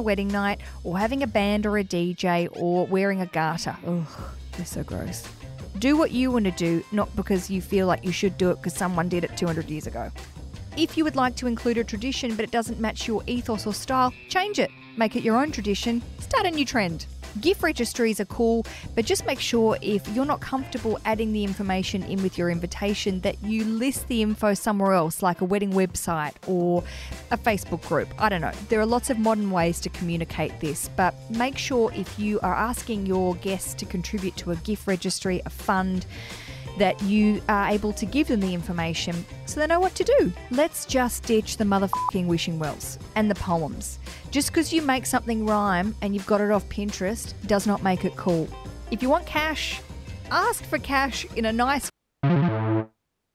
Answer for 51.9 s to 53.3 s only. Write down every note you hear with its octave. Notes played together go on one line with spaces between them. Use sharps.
C#3
F3
C#3
F3
A2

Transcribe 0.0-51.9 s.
wedding night or having a band or a DJ or wearing a garter. Ugh, they're so gross. Do what you want to do, not because you feel like you should do it because someone did it 200 years ago. If you would like to include a tradition but it doesn't match your ethos or style, change it. Make it your own tradition. Start a new trend. Gift registries are cool, but just make sure if you're not comfortable adding the information in with your invitation that you list the info somewhere else, like a wedding website or a Facebook group. I don't know. There are lots of modern ways to communicate this, but make sure if you are asking your guests to contribute to a gift registry, a fund, that you are able to give them the information so they know what to do. Let's just ditch the motherfucking wishing wells and the poems. Just because you make something rhyme and you've got it off Pinterest does not make it cool. If you want cash, ask for cash in a nice